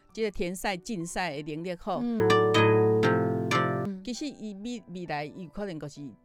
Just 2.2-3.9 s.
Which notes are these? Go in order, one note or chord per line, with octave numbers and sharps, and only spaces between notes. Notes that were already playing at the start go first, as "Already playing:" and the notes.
Already playing: A2 F#3
D5
A2 F#3 D#5
C3 F3
C3 F3 D5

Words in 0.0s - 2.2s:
即个田赛竞赛的能力好，